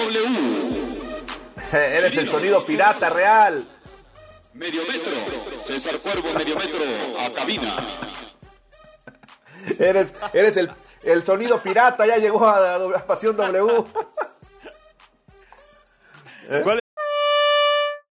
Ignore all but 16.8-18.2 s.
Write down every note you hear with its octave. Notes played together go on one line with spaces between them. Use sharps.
D5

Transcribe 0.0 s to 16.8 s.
W. Eres el sonido pirata real. Medio metro, César Cuervo, medio metro, a cabina. Eres, eres el, el sonido pirata, ya llegó a, a Pasión W. ¿Cuál